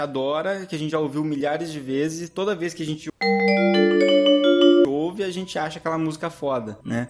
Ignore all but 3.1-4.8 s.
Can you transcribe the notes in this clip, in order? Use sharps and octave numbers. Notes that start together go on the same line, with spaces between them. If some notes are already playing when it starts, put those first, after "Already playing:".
G3 A#4
G3
D5
F4
D4 A4
D4
C#5
D4
D4
F4
D4